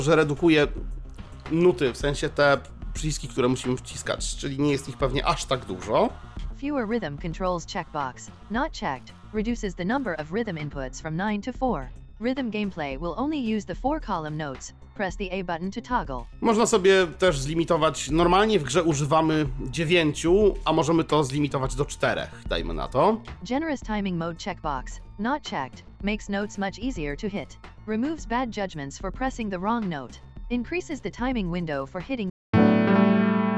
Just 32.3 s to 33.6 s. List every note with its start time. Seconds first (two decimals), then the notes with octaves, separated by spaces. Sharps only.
32.53 A2 F#3 A3 B3 D4
32.87 G3
32.95 A3